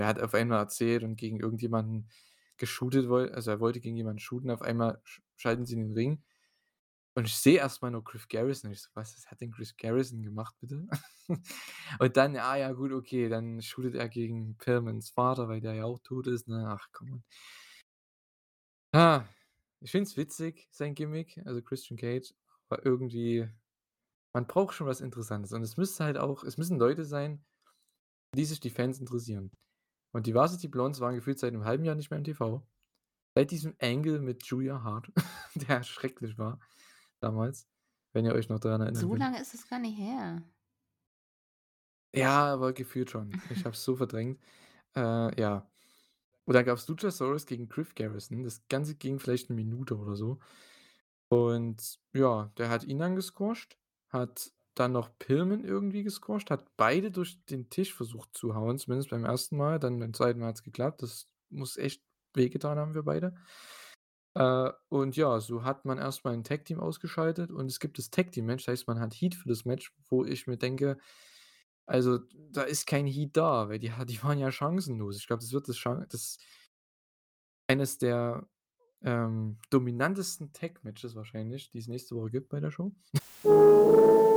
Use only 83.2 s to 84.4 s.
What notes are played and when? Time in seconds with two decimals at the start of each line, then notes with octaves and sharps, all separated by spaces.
83.44 D#2 D#3 G#3 G#4
83.81 F#2 E3 A3 A4